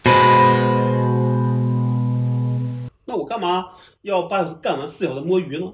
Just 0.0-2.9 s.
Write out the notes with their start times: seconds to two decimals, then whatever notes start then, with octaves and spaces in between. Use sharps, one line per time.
0.06 B2 G#3 F#4 C5 B5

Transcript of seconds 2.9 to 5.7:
那我干嘛要八小时干完四小时摸鱼呢？